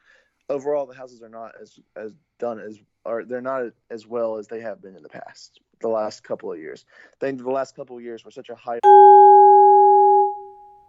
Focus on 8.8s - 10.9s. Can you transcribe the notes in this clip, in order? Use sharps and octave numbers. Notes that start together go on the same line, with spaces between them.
G4 G#5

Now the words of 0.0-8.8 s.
Overall, the houses are not as as done as or they're not as well as they have been in the past. The last couple of years, I think the last couple of years were such a high